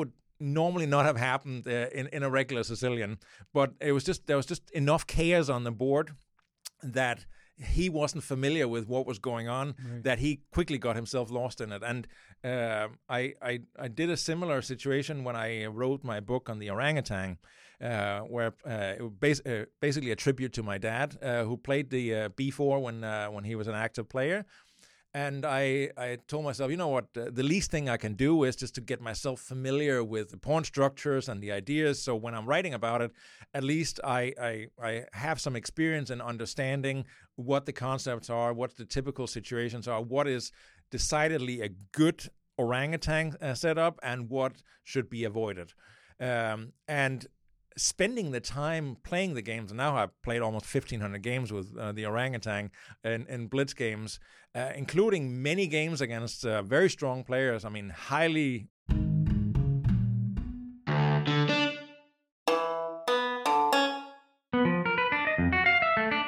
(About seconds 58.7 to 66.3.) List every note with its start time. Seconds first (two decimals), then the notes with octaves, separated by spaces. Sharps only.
58.89 G#1 D#3
59.26 G#2 E3
59.55 C#3
59.84 A#2 G3
60.37 B3
60.88 D2
61.27 D3
61.49 D4
62.48 E3
63.08 B3
63.46 D3
63.73 C#4
64.53 B3
64.65 F3
64.86 A#4
64.98 B4
65.12 D4
65.27 D#5
65.38 F2
65.53 F#4
65.66 F5
65.82 E5
65.97 A3
66.11 D4